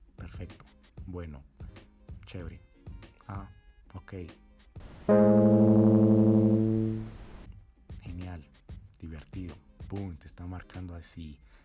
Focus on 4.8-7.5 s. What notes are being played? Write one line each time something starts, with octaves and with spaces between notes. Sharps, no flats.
A2 G#3 C5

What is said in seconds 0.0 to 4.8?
perfecto. Bueno, chévere. Ah, ok.